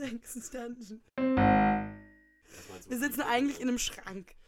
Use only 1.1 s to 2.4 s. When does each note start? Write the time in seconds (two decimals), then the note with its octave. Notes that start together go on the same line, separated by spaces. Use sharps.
1.18 C4
1.37 G#1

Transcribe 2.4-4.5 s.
Was meinst du? Wir sitzen eigentlich in einem Schrank.